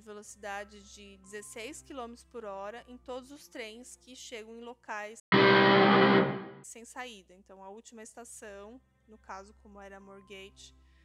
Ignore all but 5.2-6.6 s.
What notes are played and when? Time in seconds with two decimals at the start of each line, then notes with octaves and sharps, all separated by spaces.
5.34 C#2 G3